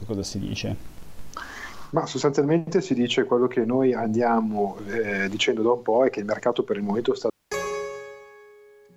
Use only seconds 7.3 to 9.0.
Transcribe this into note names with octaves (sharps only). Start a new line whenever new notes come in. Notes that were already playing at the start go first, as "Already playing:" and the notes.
G#4 C#5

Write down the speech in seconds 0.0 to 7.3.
che cosa si dice? Ma sostanzialmente si dice quello che noi andiamo eh, dicendo da un po' e che il mercato per il momento sta